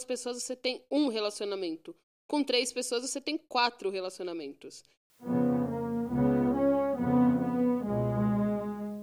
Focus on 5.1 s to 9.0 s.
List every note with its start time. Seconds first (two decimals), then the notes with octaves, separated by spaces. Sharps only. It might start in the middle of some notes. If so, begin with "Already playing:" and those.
5.25 F2 C#3 B3
5.68 A#3
6.12 C#2 C#3 B3
6.56 C#4
6.99 F2 C#3 B3
7.43 B3
7.86 C#2 B2 G#3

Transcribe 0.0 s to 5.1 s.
pessoas você tem um relacionamento. Com três pessoas você tem quatro relacionamentos